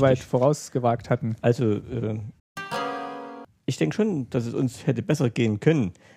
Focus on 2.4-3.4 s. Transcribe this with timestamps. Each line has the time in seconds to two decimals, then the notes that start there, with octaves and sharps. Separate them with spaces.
2.57 G4
2.71 A#3 B3 C#4 G#4